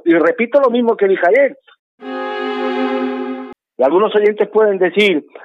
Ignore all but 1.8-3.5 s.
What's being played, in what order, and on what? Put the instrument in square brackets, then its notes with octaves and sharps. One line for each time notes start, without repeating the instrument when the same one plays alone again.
[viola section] C4 F#4 G#4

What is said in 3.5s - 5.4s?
Y algunos oyentes pueden decir,